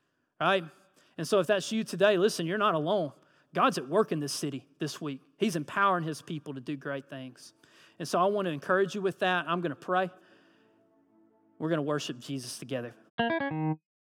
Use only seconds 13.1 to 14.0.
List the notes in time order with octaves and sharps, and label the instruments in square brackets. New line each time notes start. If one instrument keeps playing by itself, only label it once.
[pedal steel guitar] A#3
E4
C#4
D#3